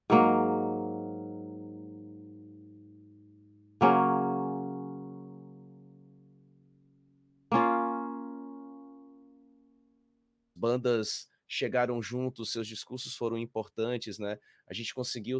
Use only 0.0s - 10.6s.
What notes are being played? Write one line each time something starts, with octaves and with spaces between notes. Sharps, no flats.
G#2 F#3 A#3
C#3 F#3 A#3 C#4
A#3 C#4 F4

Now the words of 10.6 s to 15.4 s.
bandas chegaram juntos, seus discursos foram importantes, né? A gente conseguiu